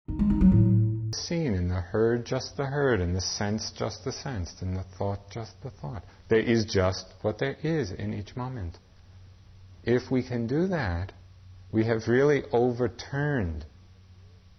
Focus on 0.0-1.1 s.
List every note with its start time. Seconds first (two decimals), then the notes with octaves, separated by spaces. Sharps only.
0.08 D#4
0.19 G#3
0.30 D#4
0.41 F#3
0.52 A2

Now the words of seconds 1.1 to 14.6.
seen. In the heard, just the heard. In the sense, just the sensed. In the thought, just the thought. There is just what there is in each moment. If we can do that, we have really overturned